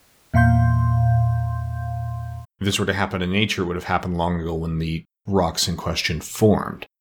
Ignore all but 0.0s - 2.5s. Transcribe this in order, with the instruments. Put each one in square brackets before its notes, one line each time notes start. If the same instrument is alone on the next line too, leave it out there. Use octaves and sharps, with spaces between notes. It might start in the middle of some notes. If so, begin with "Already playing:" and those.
[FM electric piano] E2 A#2 F5 C6 G6